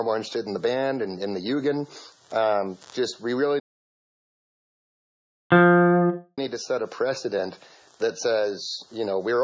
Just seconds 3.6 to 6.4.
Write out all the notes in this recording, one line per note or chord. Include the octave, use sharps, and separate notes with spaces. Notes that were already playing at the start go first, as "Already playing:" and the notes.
F3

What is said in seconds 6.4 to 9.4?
need to set a precedent that says, you know, we're